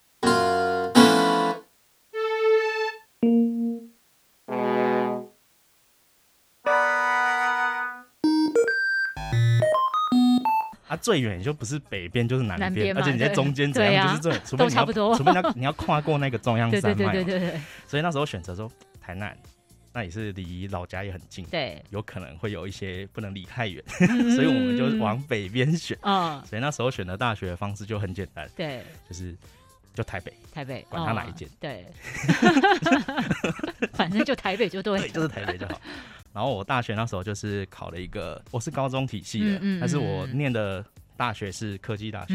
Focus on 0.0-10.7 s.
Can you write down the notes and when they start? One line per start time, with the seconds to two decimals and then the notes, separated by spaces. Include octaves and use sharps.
0.23 F#2 F4
0.95 E3 F3 A3 B3 C#4 D4
2.12 A4
2.55 A5
3.23 A#3
4.49 B2 G#3
6.67 B3 A#4 D5 F#5 B5
8.24 D#4
8.56 A#4
8.68 G6
9.17 G#1
9.33 A#2
9.62 D#5
9.74 C6
9.94 D#6
10.12 B3
10.45 A5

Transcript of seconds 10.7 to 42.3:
啊，最远就不是北边就是南边，而且你在中间怎样就是最，除非你要，除非你要你要跨过那个中央 山脉，对对对对对，所以那时候选择说台南。那也是离老家也很近，对，有可能会有一些不能离太远，所以我们就往北边选。嗯，所以那时候选的大学的方式就很简单，对，就是就台北，台北，管他哪一间，对，反正就台北就对，就是台北就好。然后我大学那时候就是考了一个，我是高中体系的，但是我念的大学是科技大学。